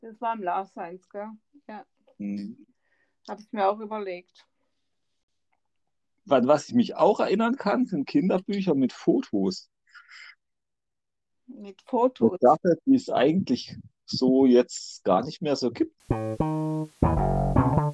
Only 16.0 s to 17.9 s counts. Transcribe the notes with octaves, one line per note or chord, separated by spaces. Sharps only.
A2
D#3
D#2 G#2 E3
F#1 F#2
C#2 B2 C4 C#4
D3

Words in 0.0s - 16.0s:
das war im Lars seins, gell? Hm. Habe ich mir auch überlegt. Was ich mich auch erinnern kann, sind Kinderbücher mit Fotos. Mit Fotos. Sache, die es eigentlich so jetzt gar nicht mehr so gibt.